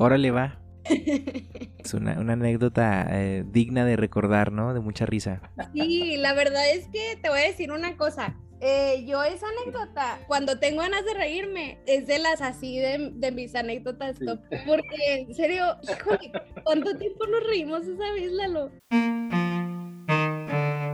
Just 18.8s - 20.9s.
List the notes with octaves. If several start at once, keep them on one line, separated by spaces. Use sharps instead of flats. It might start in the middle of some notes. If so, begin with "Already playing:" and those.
A#3
F3
D#3
D3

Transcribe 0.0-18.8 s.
Órale, va. Es una, anécdota eh, digna de recordar, ¿no? De mucha risa. Sí, la verdad es que te voy a decir una cosa. Eh, yo esa anécdota, cuando tengo ganas de reírme, es de las así de, mis anécdotas top. Porque, en serio, híjole, ¿cuánto tiempo nos reímos esa vez, Lalo?